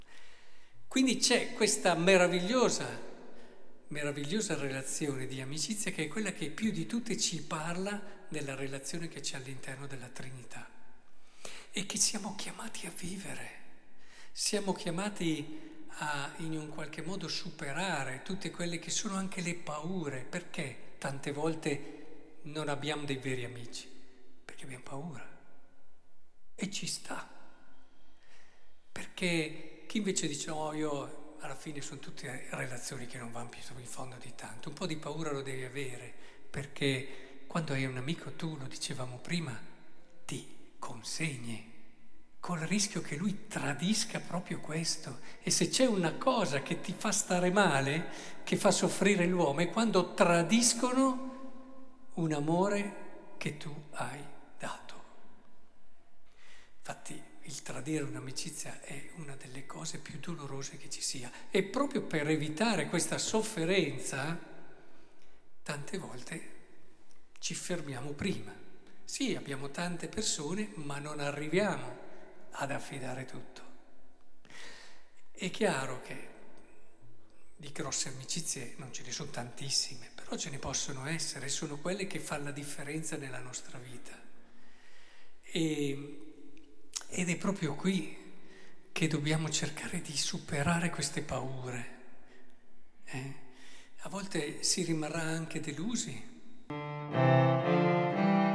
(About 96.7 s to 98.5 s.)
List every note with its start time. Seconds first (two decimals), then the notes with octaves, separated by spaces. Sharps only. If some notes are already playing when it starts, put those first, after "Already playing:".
Already playing: D3
97.12 C3 E3
97.63 D3 F3
98.14 E3 G3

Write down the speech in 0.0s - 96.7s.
Quindi c'è questa meravigliosa, meravigliosa relazione di amicizia che è quella che più di tutte ci parla della relazione che c'è all'interno della Trinità e che siamo chiamati a vivere. Siamo chiamati a in un qualche modo superare tutte quelle che sono anche le paure. Perché tante volte non abbiamo dei veri amici? Perché abbiamo paura. E ci sta. Perché chi invece dice oh io alla fine sono tutte relazioni che non vanno più in fondo di tanto, un po' di paura lo devi avere, perché quando hai un amico tu, lo dicevamo prima, ti consegni, col rischio che lui tradisca proprio questo. E se c'è una cosa che ti fa stare male, che fa soffrire l'uomo, è quando tradiscono un amore che tu hai dato. Infatti il tradire un'amicizia è una delle cose più dolorose che ci sia. E proprio per evitare questa sofferenza, tante volte ci fermiamo prima. Sì, abbiamo tante persone, ma non arriviamo ad affidare tutto. È chiaro che di grosse amicizie non ce ne sono tantissime, però ce ne possono essere, sono quelle che fanno la differenza nella nostra vita. E, ed è proprio qui che dobbiamo cercare di superare queste paure. Eh? A volte si rimarrà anche delusi,